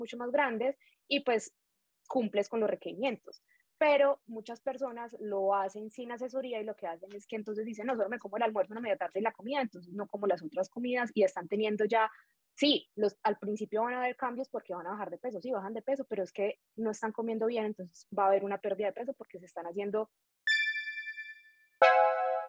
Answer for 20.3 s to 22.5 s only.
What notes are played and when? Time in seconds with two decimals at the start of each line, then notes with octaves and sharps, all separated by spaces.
20.47 A6 D7
21.82 C5 E5 F#5 G#5 E6